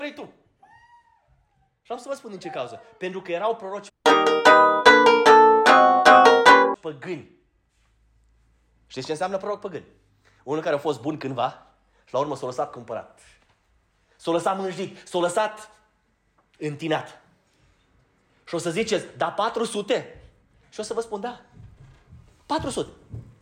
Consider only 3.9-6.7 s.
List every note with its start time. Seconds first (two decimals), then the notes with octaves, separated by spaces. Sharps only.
4.06 D#3 G3 A#3 D#4 A#4
4.26 A#4
4.45 D#3 G3 A#3 D#4 B4
4.86 D3 F3 A#3 B4
5.06 A#4
5.26 D3 F3 A#3 A4
5.66 B2 G#3 C4 F4 F#4
6.05 B2 G#3 C4 F4 F#4
6.25 A#4
6.46 G3 A#3 C#4 F4 B4